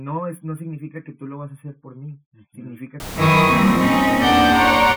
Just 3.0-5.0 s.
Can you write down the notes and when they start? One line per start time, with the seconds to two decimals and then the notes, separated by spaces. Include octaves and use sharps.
3.15 F#2 D#3 E3 E4 C#6 D#6
3.49 F3 G3 A#3 C4
3.78 A#2 C4 C#4 D#4
4.21 E2 A#3 D4 D5 F#5 G6
4.52 C#5 D5 F#5 A#5 C6